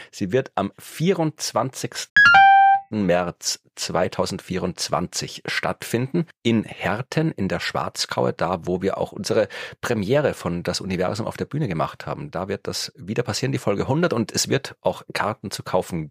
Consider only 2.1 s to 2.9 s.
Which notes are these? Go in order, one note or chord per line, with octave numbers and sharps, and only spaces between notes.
G#6
F6
G5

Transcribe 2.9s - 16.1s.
März 2024 stattfinden in Herten in der Schwarzkaue, da wo wir auch unsere Premiere von Das Universum auf der Bühne gemacht haben. Da wird das wieder passieren, die Folge 100 und es wird auch Karten zu kaufen